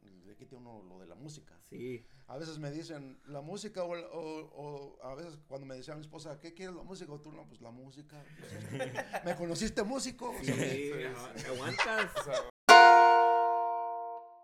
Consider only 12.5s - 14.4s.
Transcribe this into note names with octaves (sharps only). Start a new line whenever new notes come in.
F4 A#4 F#5